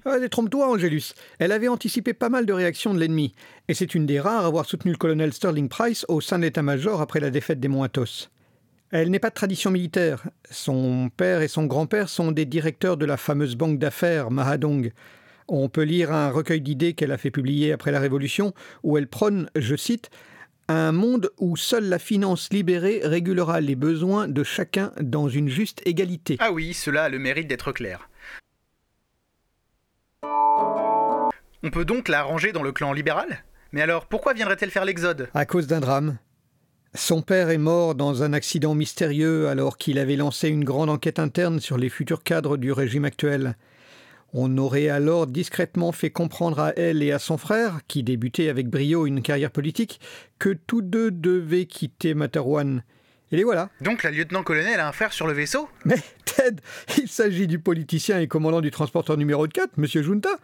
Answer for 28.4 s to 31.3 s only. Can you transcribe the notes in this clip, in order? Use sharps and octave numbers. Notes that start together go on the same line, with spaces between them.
D4 A4 B5 D6
E3 G#3 C#4
D#4 A4 C#5 G5
B3 D4